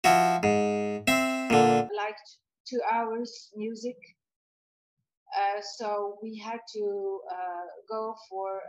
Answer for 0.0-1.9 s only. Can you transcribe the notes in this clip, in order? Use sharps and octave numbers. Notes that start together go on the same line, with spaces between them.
F3 E4 F#4
G#2
C4 E5
A#2 D3